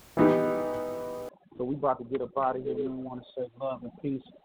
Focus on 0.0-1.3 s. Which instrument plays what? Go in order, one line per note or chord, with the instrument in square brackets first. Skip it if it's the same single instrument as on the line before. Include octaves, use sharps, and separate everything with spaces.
[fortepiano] E3 B3 D#4 G4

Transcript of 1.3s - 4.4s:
So we about to get up out of here. We want to say love and peace